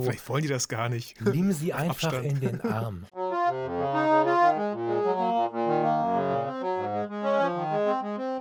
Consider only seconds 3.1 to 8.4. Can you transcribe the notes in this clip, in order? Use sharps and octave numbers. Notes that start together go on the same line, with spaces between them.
F#3
F4
C3
F2
C#3
D#4
C#3
F4
D#3
G#3
A#2
G#3
F#3
A#3
A#2
A#2
D#3
A#3
F#2
C#3
A#2
C4
F#3
G#2
G#3
G#3
C#4
F3
D#3
G#3
C4
G#3
C4